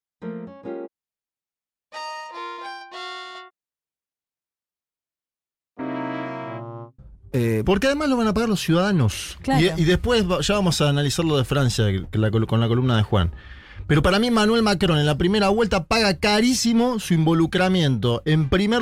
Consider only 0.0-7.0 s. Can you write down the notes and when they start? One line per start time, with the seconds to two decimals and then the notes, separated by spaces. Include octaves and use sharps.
0.22 F3 A3 A#3 A#4
0.47 C#4
0.63 G#3 A#3 C#4 F4 G4
1.92 D#5 A#5
2.32 F4 A#4
2.62 G5
2.92 F#4 F5
5.79 C3 F#3 A#3 D#4 E4
6.42 A#2